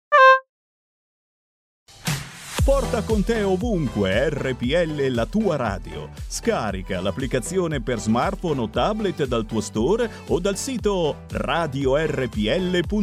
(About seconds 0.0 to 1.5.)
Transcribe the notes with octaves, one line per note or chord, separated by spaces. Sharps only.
D5
C5